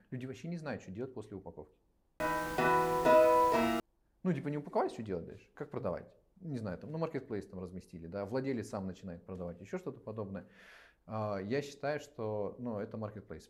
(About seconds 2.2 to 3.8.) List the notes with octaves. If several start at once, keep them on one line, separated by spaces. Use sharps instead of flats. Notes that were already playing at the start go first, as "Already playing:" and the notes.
Already playing: E3 B3 D#4
E3 B3 F#4
B3 E4 B4 D#5
A#2 A#3 E4 A#4